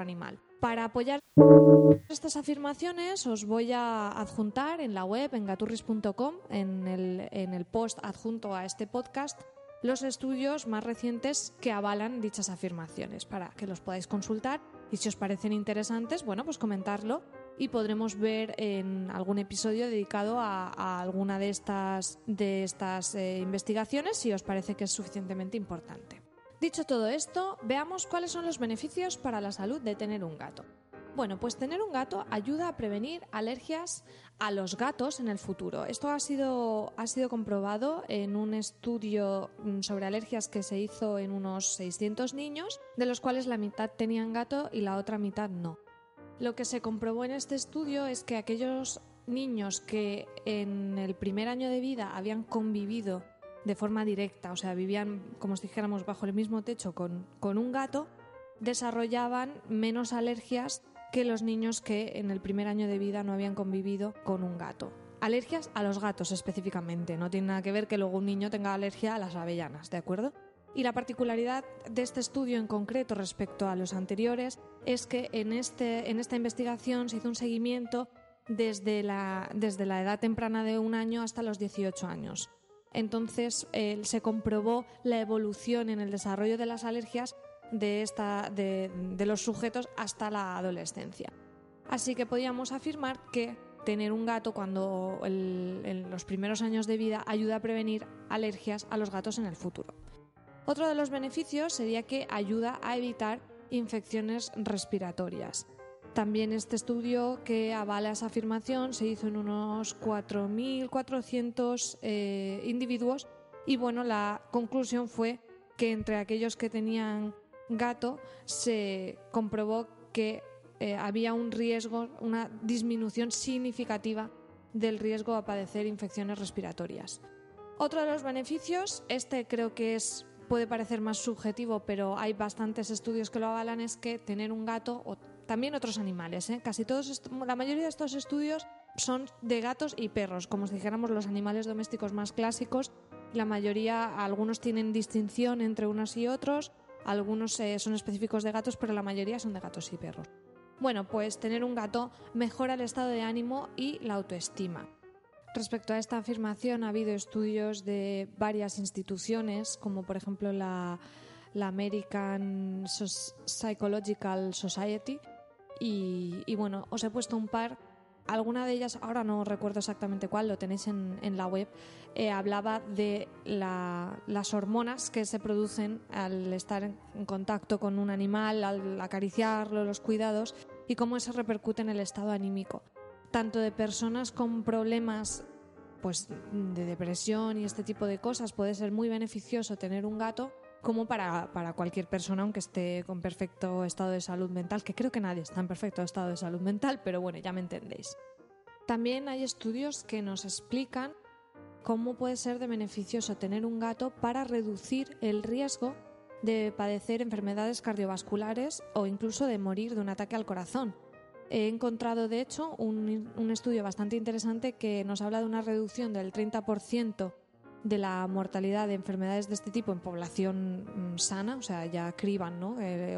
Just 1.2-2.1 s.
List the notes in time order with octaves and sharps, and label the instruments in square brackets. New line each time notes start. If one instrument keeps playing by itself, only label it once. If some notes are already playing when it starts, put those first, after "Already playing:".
[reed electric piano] D#3 D4 D#4 A4 C#5